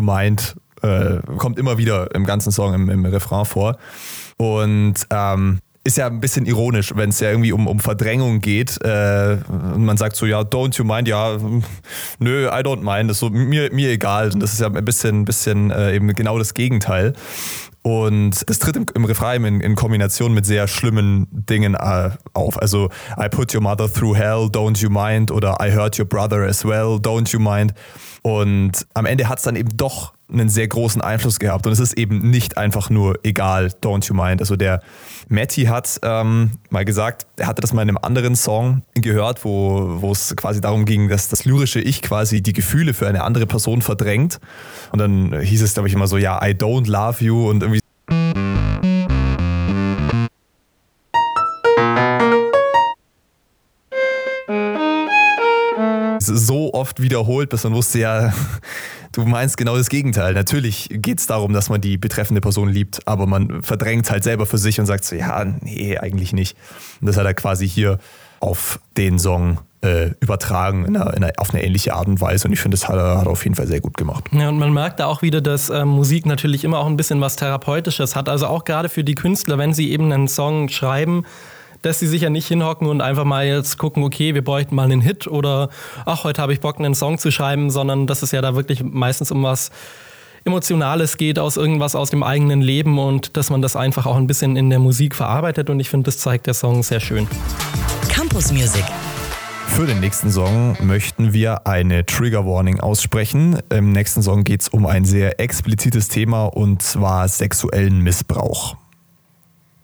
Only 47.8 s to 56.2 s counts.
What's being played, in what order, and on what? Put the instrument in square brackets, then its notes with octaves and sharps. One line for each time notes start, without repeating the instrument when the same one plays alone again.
[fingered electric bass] E3
G2
G#1
F#3
C2
F2
G2
D2
A#2
[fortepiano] A#5
E6
A#4
A#2
B2
A#3
A#4
C#5
A#5
[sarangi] C5
G#3
D#4
G#5
A#4
A3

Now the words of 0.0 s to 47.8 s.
Mind äh, kommt immer wieder im ganzen Song im, im Refrain vor. Und ähm, ist ja ein bisschen ironisch, wenn es ja irgendwie um, um Verdrängung geht. Äh, man sagt so, ja, don't you mind, ja, nö, I don't mind, das ist so mir, mir egal. Und das ist ja ein bisschen, bisschen äh, eben genau das Gegenteil. Und das tritt im, im Refrain in, in, Kombination mit sehr schlimmen Dingen äh, auf. Also, I put your mother through hell, don't you mind? Oder I hurt your brother as well, don't you mind? Und am Ende hat es dann eben doch einen sehr großen Einfluss gehabt. Und es ist eben nicht einfach nur egal, don't you mind. Also der Matty hat ähm, mal gesagt, er hatte das mal in einem anderen Song gehört, wo, es quasi darum ging, dass das lyrische Ich quasi die Gefühle für eine andere Person verdrängt. Und dann hieß es, glaube ich, immer so, ja, I don't love you und irgendwie